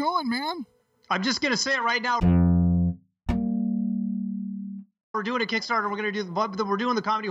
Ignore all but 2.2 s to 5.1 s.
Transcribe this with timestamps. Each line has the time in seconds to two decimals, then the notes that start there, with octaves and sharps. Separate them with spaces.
2.21 F2 F3
3.29 G3 A#3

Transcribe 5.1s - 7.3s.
We're doing a Kickstarter. We're gonna do the we're doing the Comedy